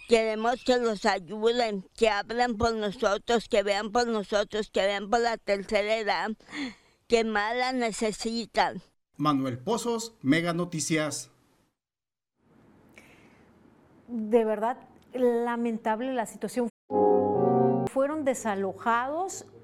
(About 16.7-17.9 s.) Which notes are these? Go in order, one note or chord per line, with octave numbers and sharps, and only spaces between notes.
G2 C4 D#4 F#4 G#4 G#5
C3 F#3 A#3 C4 G4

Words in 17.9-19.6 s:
Fueron desalojados.